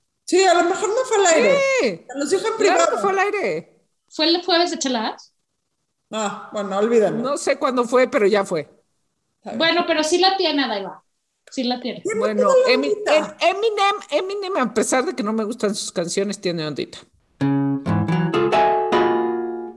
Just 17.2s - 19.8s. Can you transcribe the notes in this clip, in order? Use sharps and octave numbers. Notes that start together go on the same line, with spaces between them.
C#3
E2 G#2 E3
E3 F#3
C#2 F4 G#4 A4
F#4 G#4 A4 D#5 E5 G#5
A#3 F4 F#4 G#4 D#5 B5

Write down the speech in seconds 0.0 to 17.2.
Sí, a lo mejor no fue al aire. Sí, los dije en privado. claro que fue al aire. ¿Fue el jueves de cheladas? Ah, bueno, olvídalo. No sé cuándo fue, pero ya fue. Bueno, pero sí la tiene, Daiva. Sí la tiene. Bueno. Em- Eminem, Eminem, a pesar de que no me gustan sus canciones, tiene ondita.